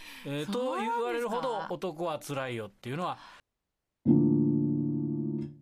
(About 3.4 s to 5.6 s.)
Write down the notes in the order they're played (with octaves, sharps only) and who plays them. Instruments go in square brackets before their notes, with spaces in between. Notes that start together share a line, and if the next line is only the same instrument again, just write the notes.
[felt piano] A2 D3 F3 A#3 D4